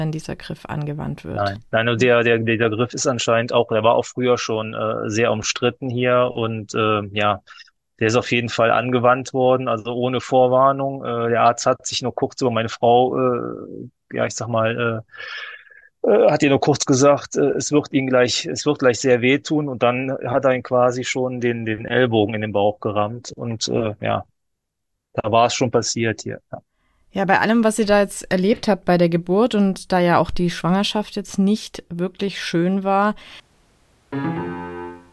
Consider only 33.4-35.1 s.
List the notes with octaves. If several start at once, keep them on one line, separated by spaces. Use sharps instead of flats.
C#3
E3
F2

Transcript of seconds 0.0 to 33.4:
wenn dieser Griff angewandt wird. Nein, Nein der, der, der Griff ist anscheinend auch, der war auch früher schon äh, sehr umstritten hier und äh, ja, der ist auf jeden Fall angewandt worden, also ohne Vorwarnung. Äh, der Arzt hat sich nur kurz über meine Frau, äh, ja, ich sag mal, äh, äh, hat ihr nur kurz gesagt, äh, es wird ihn gleich, es wird gleich sehr wehtun und dann hat er ihn quasi schon den, den Ellbogen in den Bauch gerammt und äh, ja, da war es schon passiert hier. Ja. Ja, bei allem, was ihr da jetzt erlebt habt bei der Geburt und da ja auch die Schwangerschaft jetzt nicht wirklich schön war,